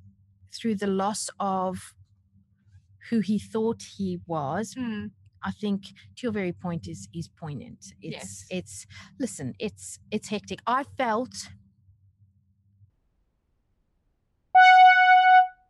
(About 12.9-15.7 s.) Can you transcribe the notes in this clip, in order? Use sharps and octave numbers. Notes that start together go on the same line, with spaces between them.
F#5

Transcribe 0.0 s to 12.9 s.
through the loss of who he thought he was, I think to your very point is is poignant. It's Yes. it's listen, it's it's hectic. I felt